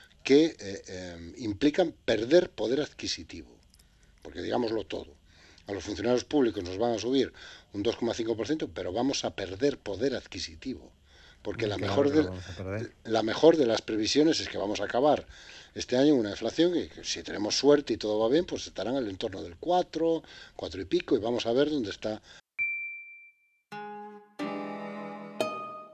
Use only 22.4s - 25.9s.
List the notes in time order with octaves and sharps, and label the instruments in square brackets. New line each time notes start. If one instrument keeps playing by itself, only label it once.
[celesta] D7
[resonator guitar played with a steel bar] G#3
[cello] E3 G#3 [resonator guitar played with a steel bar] D4 G4 D5
[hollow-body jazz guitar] D#5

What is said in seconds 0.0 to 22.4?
que eh, em, implican perder poder adquisitivo. Porque digámoslo todo. A los funcionarios públicos nos van a subir un 2,5%, pero vamos a perder poder adquisitivo. Porque la mejor, de, la mejor de las previsiones es que vamos a acabar este año una inflación y que si tenemos suerte y todo va bien, pues estarán en el entorno del 4, 4 y pico, y vamos a ver dónde está